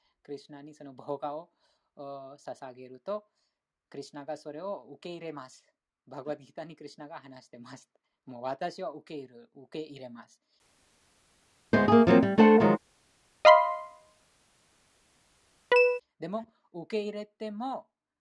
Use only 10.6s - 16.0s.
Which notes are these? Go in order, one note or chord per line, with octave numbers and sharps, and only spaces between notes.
D2 G#3 B3 C5
A#3 G#4
F3 F#3 A#3 C4
G3
A3 D4 A4 C5 F#5
D#3 F3 F#3 G#3
D#5 F5 B5 C6
B4 E7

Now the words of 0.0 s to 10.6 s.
クリュナにそのボーガを捧げると、クリュナがそれを受け入れます。バグワディギタにクリュナが話してます。もう私は受け入れ、受け入れます。